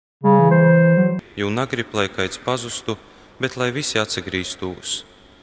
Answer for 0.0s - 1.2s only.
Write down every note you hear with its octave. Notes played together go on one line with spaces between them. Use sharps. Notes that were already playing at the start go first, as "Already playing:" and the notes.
C#3 G3
E3
C5
F#3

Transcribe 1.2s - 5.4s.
jo negrib, lai kāds pazustu, bet lai visi atsagrīstos.